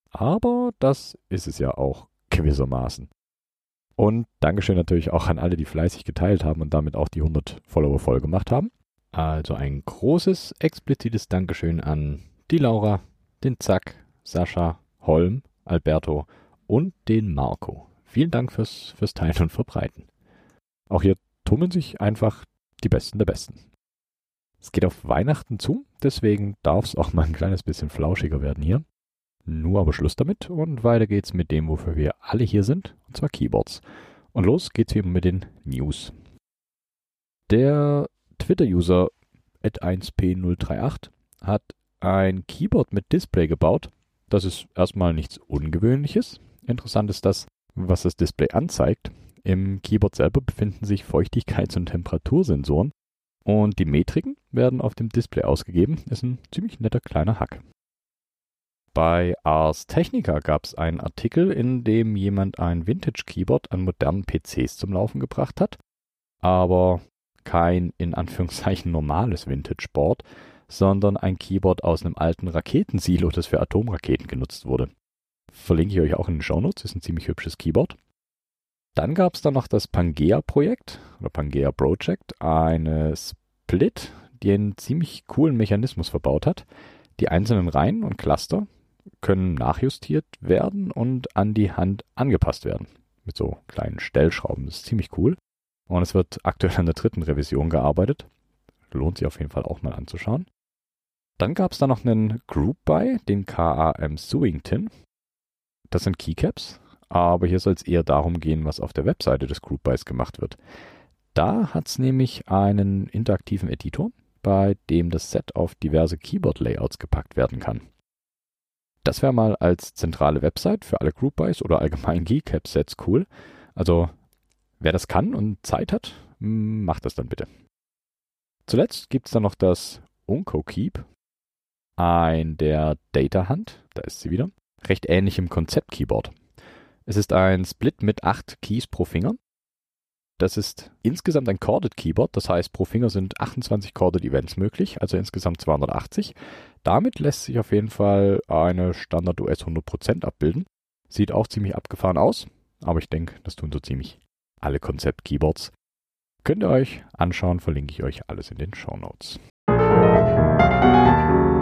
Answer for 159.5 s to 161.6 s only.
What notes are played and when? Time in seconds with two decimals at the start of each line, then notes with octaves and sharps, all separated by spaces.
159.68 A#1 G#4
159.79 A4
159.91 G#2 A#4
159.95 F3
160.03 D#5
160.13 E1 E5
160.37 D#2 D#3
160.59 B1 F5
160.71 F5
160.82 B2 G3 F#5
160.94 G#5
161.05 D#2 A5
161.28 C#3 F#3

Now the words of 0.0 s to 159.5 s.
Aber das ist es ja auch gewissermaßen. Und Dankeschön natürlich auch an alle, die fleißig geteilt haben und damit auch die 100 Follower voll gemacht haben. Also ein großes, explizites Dankeschön an die Laura, den Zack, Sascha, Holm, Alberto und den Marco. Vielen Dank fürs, fürs Teilen und Verbreiten. Auch hier tummeln sich einfach die Besten der Besten. Es geht auf Weihnachten zu, deswegen darf es auch mal ein kleines bisschen flauschiger werden hier. Nur aber Schluss damit und weiter geht's mit dem, wofür wir alle hier sind, und zwar Keyboards. Und los geht's immer mit den News. Der Twitter-User at1p038 hat ein Keyboard mit Display gebaut. Das ist erstmal nichts Ungewöhnliches. Interessant ist das, was das Display anzeigt. Im Keyboard selber befinden sich Feuchtigkeits- und Temperatursensoren und die Metriken werden auf dem Display ausgegeben. Ist ein ziemlich netter kleiner Hack. Bei Ars Technica gab es einen Artikel, in dem jemand ein Vintage-Keyboard an modernen PCs zum Laufen gebracht hat, aber kein in Anführungszeichen normales Vintage-Board, sondern ein Keyboard aus einem alten Raketensilo, das für Atomraketen genutzt wurde. Verlinke ich euch auch in den Shownotes, ist ein ziemlich hübsches Keyboard. Dann gab es da noch das Pangea-Projekt oder Pangea Project, eine Split, die einen ziemlich coolen Mechanismus verbaut hat. Die einzelnen Reihen und Cluster können nachjustiert werden und an die Hand angepasst werden. Mit so kleinen Stellschrauben. Das ist ziemlich cool. Und es wird aktuell an der dritten Revision gearbeitet. Lohnt sich auf jeden Fall auch mal anzuschauen. Dann gab es da noch einen Group Buy, den KAM Sewington. Das sind Keycaps, aber hier soll es eher darum gehen, was auf der Webseite des Group Buys gemacht wird. Da hat es nämlich einen interaktiven Editor, bei dem das Set auf diverse Keyboard-Layouts gepackt werden kann. Das wäre mal als zentrale Website für alle Group Buys oder allgemein Keycap-Sets cool. Also wer das kann und Zeit hat, macht das dann bitte. Zuletzt gibt es dann noch das Unco Keep. ein der Data Hand, da ist sie wieder, recht ähnlich im Konzept-Keyboard. Es ist ein Split mit acht Keys pro Finger. Das ist insgesamt ein Chorded Keyboard, das heißt pro Finger sind 28 Chorded Events möglich, also insgesamt 280. Damit lässt sich auf jeden Fall eine Standard US 100% abbilden. Sieht auch ziemlich abgefahren aus, aber ich denke, das tun so ziemlich alle Konzept-Keyboards. Könnt ihr euch anschauen, verlinke ich euch alles in den Show Notes.